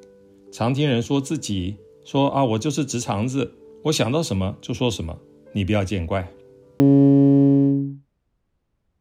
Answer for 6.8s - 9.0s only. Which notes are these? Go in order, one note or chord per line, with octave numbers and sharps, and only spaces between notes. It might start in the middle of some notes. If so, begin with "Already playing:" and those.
Already playing: C#3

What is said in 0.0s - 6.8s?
常听人说自己说啊，我就是直肠子，我想到什么就说什么，你不要见怪。